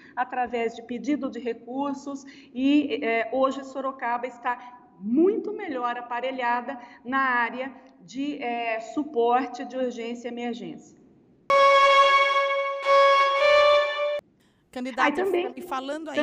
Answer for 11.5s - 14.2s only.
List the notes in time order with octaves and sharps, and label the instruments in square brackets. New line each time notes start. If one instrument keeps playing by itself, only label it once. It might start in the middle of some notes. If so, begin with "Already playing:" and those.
Already playing: [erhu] C#5
C#5
D5